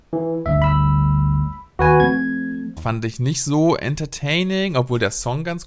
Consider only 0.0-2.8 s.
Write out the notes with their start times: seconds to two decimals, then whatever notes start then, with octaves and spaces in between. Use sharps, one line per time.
0.13 E3
0.46 G1 D2 G2 E5
0.62 B5 E6
1.79 D#2 F#4 B4 G#5
2.00 F3 A3 C4 G#6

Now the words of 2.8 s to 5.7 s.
fand ich nicht so entertaining, obwohl der Song ganz